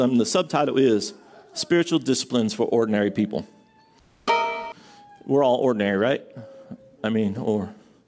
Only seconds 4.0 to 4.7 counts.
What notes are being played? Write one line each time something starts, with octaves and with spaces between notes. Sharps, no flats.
A#4 D#5 E5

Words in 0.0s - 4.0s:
Um, the subtitle is Spiritual Disciplines for Ordinary People.